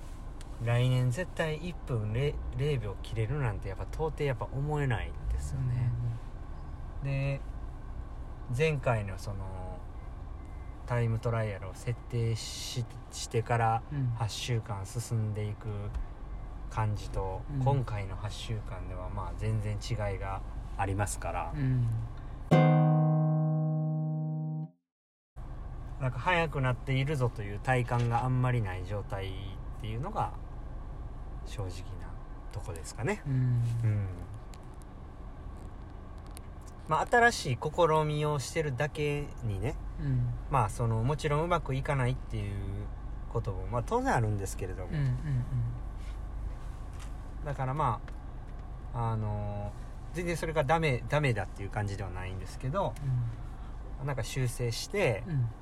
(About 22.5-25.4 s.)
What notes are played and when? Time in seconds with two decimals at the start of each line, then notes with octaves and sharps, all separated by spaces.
22.51 D#3 B3 C5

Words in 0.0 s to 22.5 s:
来年絶対1分 0, 0秒切れるなんてやっぱ到底やっぱ思えないんですよね、で前回のそのタイムトライアルを設定ししてからうん。8週間進んでいく 感じと、うん。今回の8週間ではまあ全然違いが ありますから。う、ん。